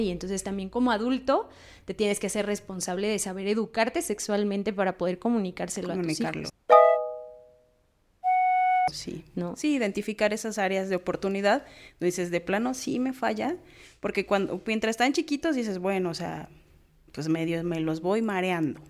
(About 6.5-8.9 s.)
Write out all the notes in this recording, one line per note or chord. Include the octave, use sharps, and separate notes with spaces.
B4 D#5 E5 G#5 D#6
F#5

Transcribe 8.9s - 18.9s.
sí. ¿no? Sí, identificar esas áreas de oportunidad, dices, de plano sí me falta falla, porque cuando mientras están chiquitos dices, bueno, o sea, pues medio me los voy mareando.